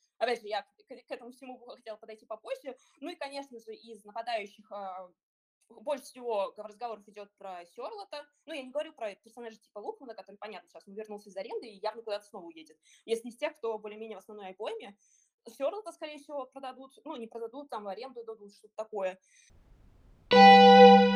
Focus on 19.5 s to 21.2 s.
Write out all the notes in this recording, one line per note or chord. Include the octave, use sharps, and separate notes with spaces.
G3 B4 G5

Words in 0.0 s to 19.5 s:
Опять же, я к, этому всему хотела подойти попозже. Ну и, конечно же, из нападающих э, больше всего разговоров идет про Серлота. Ну, я не говорю про персонажа типа Лукмана, который, понятно, сейчас он вернулся из аренды и явно куда-то снова уедет. Если из тех, кто более-менее в основной обойме, Серлота, скорее всего, продадут, ну, не продадут, там в аренду дадут, что-то такое.